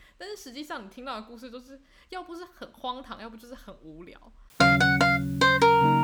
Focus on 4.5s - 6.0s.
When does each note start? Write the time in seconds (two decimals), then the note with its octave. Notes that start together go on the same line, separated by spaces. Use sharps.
4.60 D#2 C#3 F#3 C#4 F5
4.80 F#5
5.01 F5
5.41 C5
5.62 A#4
5.82 C#3 F#3 A#3 D#4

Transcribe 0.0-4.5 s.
但是实际上你听到的故事就是，要不是很荒唐，要不就是很无聊，